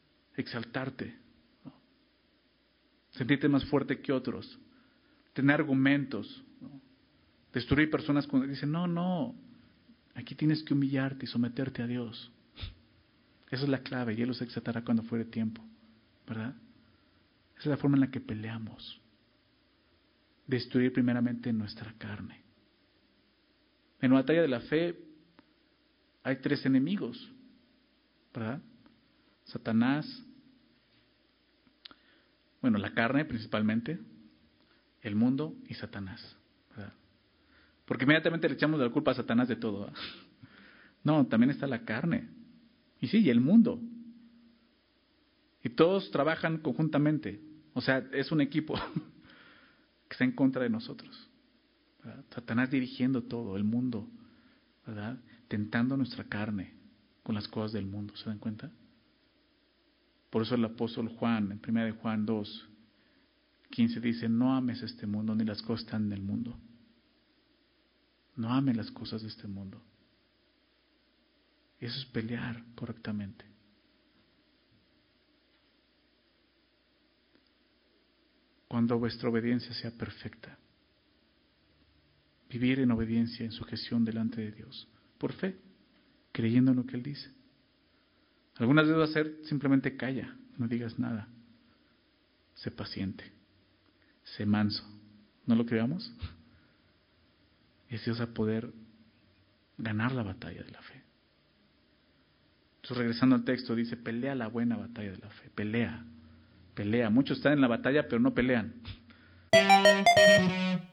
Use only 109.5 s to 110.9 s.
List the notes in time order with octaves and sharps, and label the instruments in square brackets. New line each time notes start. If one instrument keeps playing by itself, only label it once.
[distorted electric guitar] G3 [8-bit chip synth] E5
[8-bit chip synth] G5
D#5
F5
[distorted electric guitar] G3 [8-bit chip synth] D#5
[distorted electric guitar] G3
F#3
F#3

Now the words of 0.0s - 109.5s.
exaltarte, sentirte más fuerte que otros, tener argumentos, destruir personas cuando dicen, no, no, Aquí tienes que humillarte y someterte a Dios. Esa es la clave y Él los exaltará cuando fuere tiempo. ¿Verdad? Esa es la forma en la que peleamos. Destruir primeramente nuestra carne. En la batalla de la fe hay tres enemigos. ¿Verdad? Satanás, bueno, la carne principalmente, el mundo y Satanás. ¿verdad? Porque inmediatamente le echamos la culpa a Satanás de todo. No, también está la carne. Y sí, y el mundo. Y todos trabajan conjuntamente. O sea, es un equipo que está en contra de nosotros. Satanás dirigiendo todo, el mundo, Tentando nuestra carne con las cosas del mundo, ¿se dan cuenta? Por eso el apóstol Juan, en 1 de Juan 2, 15 dice, no ames este mundo ni las cosas están en el mundo. No ames las cosas de este mundo. Eso es pelear correctamente. Cuando vuestra obediencia sea perfecta, Vivir en obediencia, en sujeción delante de Dios, por fe, creyendo en lo que Él dice. Algunas veces va a ser simplemente calla, no digas nada. Sé paciente, sé manso. ¿No lo creamos? Y es Dios a poder ganar la batalla de la fe. Entonces, regresando al texto, dice, pelea la buena batalla de la fe, pelea, pelea. Muchos están en la batalla, pero no pelean.